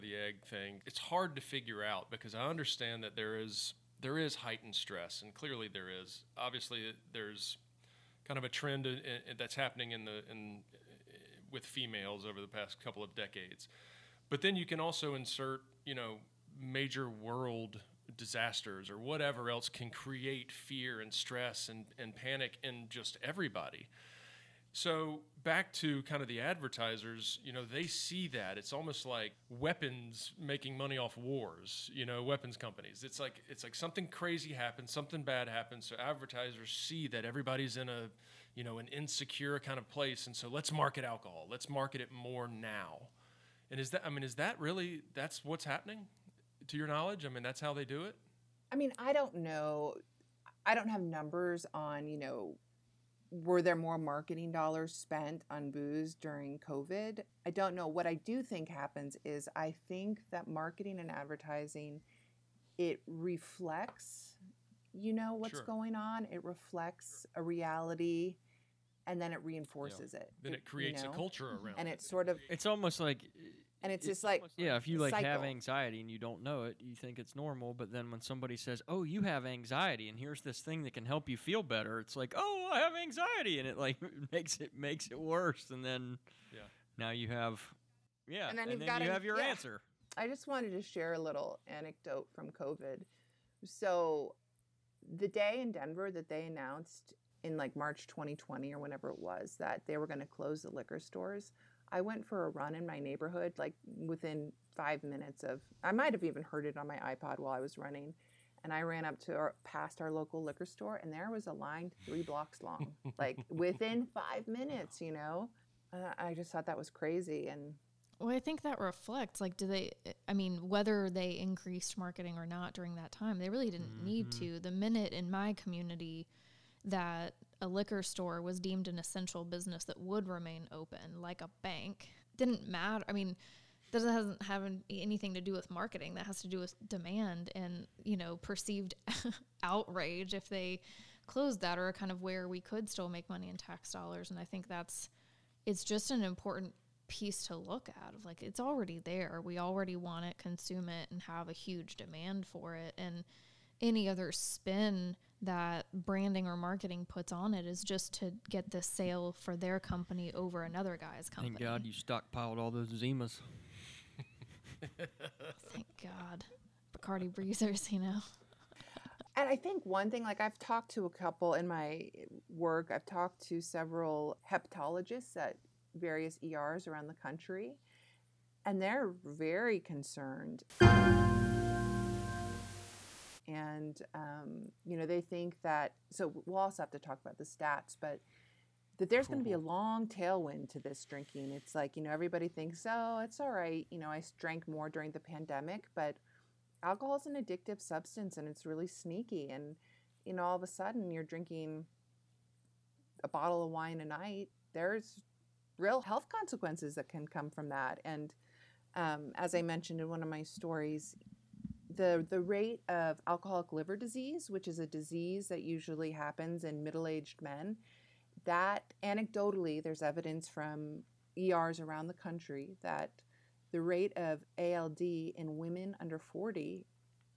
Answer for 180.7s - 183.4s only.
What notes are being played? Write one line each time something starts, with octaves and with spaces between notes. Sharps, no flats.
A1 G2 A#2 F4 G6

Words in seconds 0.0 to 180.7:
the egg thing. It's hard to figure out because I understand that there is there is heightened stress, and clearly there is. Obviously, uh, there's kind of a trend in, in, that's happening in the in with females over the past couple of decades. But then you can also insert, you know, major world disasters or whatever else can create fear and stress and, and panic in just everybody. So back to kind of the advertisers, you know, they see that. It's almost like weapons making money off wars, you know, weapons companies. It's like it's like something crazy happens, something bad happens, so advertisers see that everybody's in a, you know, an insecure kind of place and so let's market alcohol. Let's market it more now. And is that I mean is that really that's what's happening to your knowledge? I mean that's how they do it? I mean, I don't know. I don't have numbers on, you know, were there more marketing dollars spent on booze during COVID? I don't know. What I do think happens is I think that marketing and advertising it reflects you know what's sure. going on. It reflects a reality and then it reinforces yeah. it. Then it, creates you know? a culture mm-hmm. around it. and it. it's sort of it's almost like and it's, just like yeah if you like cycle. have anxiety and you don't know it you think it's normal but then when somebody says oh you have anxiety and here's this thing that can help you feel better it's like oh i have anxiety and it like makes it makes it worse and then yeah now you have yeah and then, and then you have your yeah. answer i just wanted to share a little anecdote from covid so the day in Denver that they announced in like March 2020 or whenever it was that they were going to close the liquor stores, I went for a run in my neighborhood, like within five minutes of, I might have even heard it on my iPod while I was running. And I ran up to our, past our local liquor store, and there was a line three blocks long, like within five minutes, you know? Uh, I just thought that was crazy. And Well, I think that reflects like, do they, I mean, whether they increased marketing or not during that time, they really didn't need to. The minute in my community that a liquor store was deemed an essential business that would remain open, like a bank, didn't matter. I mean, that doesn't have anything to do with marketing. That has to do with demand and, you know, perceived outrage if they closed that or kind of where we could still make money in tax dollars. And I think that's, it's just an important piece to look at of like it's already there we already want it consume it and have a huge demand for it and any other spin that branding or marketing puts on it is just to get the sale for their company over another guy's company. Thank God you stockpiled all those Zimas. thank god. Bacardi breezers you know? And I think one thing, like I've talked to a couple in my work, I've talked to several hepatologists at various ERs around the country, and they're very concerned.